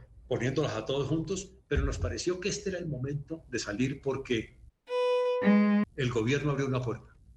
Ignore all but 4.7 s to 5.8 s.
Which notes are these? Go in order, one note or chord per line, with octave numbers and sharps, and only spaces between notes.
B4
G#3